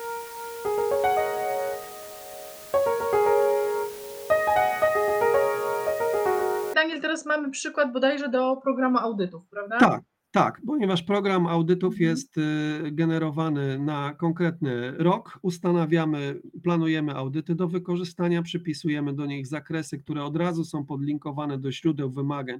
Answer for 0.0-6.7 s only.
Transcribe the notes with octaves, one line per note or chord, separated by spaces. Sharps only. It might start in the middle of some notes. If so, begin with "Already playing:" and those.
Already playing: A#4
G#4
A#4
C#5
F#5
D#5
C#5
A#4
A#4
G#4
A#4
D#5
G#5
F#5
D#5
G#4
G#4
A#4
C#5
D#5
A#4
G#4
F#4
F#4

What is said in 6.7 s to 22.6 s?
Daniel, teraz mamy przykład bodajże do programu audytów, prawda? Tak, tak, ponieważ program audytów mhm. jest y, generowany na konkretny rok, ustanawiamy, planujemy audyty do wykorzystania, przypisujemy do nich zakresy, które od razu są podlinkowane do źródeł wymagań,